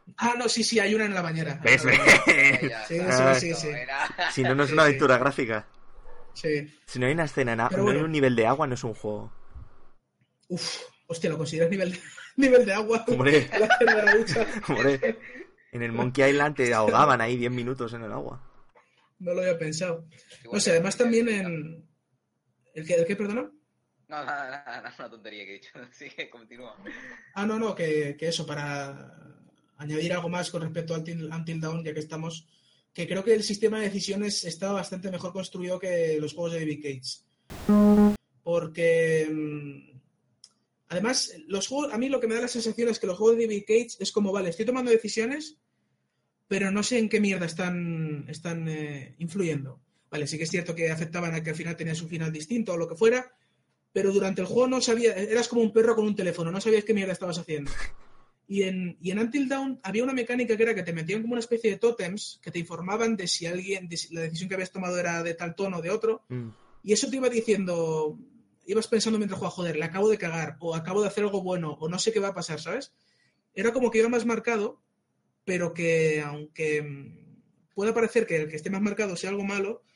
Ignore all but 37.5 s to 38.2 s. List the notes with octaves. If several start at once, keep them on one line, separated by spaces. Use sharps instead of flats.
G#3
G#3